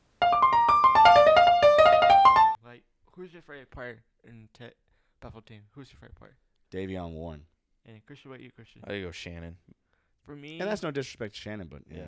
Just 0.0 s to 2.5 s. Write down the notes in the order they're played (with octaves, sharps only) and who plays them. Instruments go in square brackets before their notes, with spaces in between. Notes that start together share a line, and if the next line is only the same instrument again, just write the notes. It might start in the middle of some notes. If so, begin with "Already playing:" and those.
[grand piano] F5
D6
C6
A#5
D6
C6
A5
F5
D5
D#5
F5
F5
D5
D#5
F5
D#5
F5
G5
C6
A5